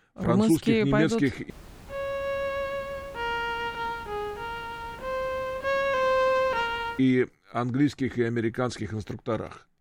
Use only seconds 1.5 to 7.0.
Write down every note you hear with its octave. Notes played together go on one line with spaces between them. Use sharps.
C#5
A#4
A#4
G#4
A#4
C5
C#5
C5
A#4